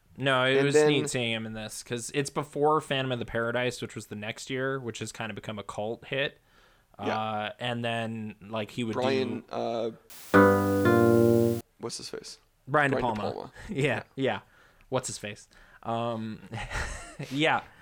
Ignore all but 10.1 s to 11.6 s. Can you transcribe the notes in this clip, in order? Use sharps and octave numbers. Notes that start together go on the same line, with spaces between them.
G2 B3
A#2 F4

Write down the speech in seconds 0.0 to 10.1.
No, it And was then- neat seeing him in this because it's before Phantom of the Paradise, which was the next year, which has kind of become a cult hit. Yeah. Uh, and then like he would Brian, do uh,